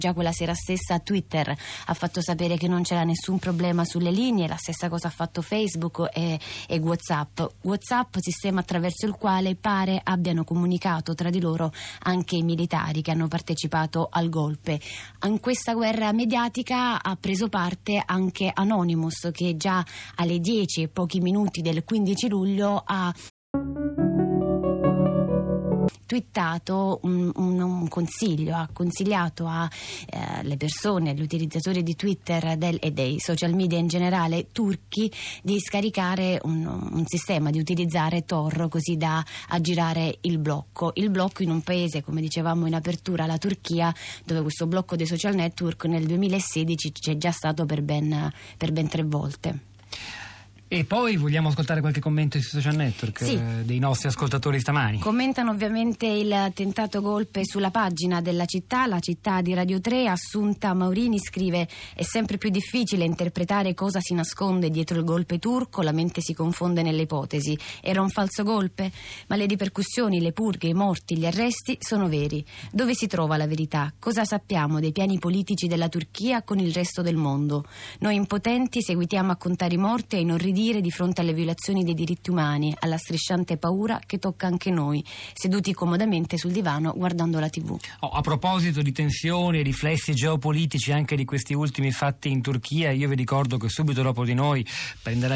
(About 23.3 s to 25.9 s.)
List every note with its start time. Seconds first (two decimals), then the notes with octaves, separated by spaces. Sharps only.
23.54 D2 C#4
23.76 D4
23.98 D3 E4
24.01 F#3
24.19 F#4
24.41 D2 D5
24.63 C#5
24.84 D3 F#3 C#5
25.06 D5
25.28 D2 B4
25.71 D3 F#3 A4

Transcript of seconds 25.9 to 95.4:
twittato un, un, un consiglio, ha consigliato alle eh, persone, agli utilizzatori di Twitter del, e dei social media in generale turchi di scaricare un, un sistema, di utilizzare Tor così da aggirare il blocco. Il blocco in un paese, come dicevamo in apertura, la Turchia, dove questo blocco dei social network nel 2016 c'è già stato per ben, per ben tre volte. E poi vogliamo ascoltare qualche commento sui social network sì. eh, dei nostri ascoltatori stamani. Commentano ovviamente il tentato golpe sulla pagina della città, la città di Radio 3. Assunta Maurini scrive: È sempre più difficile interpretare cosa si nasconde dietro il golpe turco, la mente si confonde nelle ipotesi. Era un falso golpe? Ma le ripercussioni, le purghe, i morti, gli arresti sono veri. Dove si trova la verità? Cosa sappiamo dei piani politici della Turchia con il resto del mondo? Noi impotenti seguitiamo a contare i morti e i inorridire dire di fronte alle violazioni dei diritti umani, alla strisciante paura che tocca anche noi, seduti comodamente sul divano guardando la TV. Oh, a proposito di tensioni e riflessi geopolitici anche di questi ultimi fatti in Turchia, io vi ricordo che subito dopo di noi prenderà